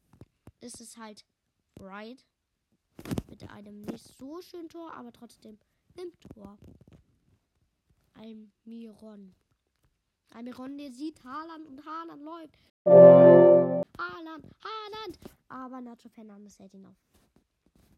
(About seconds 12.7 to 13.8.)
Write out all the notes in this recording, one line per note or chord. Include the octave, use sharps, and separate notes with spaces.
C3 F3 D5